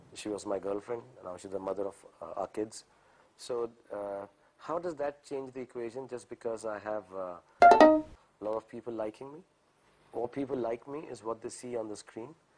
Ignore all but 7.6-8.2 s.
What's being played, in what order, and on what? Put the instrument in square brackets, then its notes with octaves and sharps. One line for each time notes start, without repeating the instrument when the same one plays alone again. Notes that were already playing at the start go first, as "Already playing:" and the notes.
[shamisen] F5
A4
D#4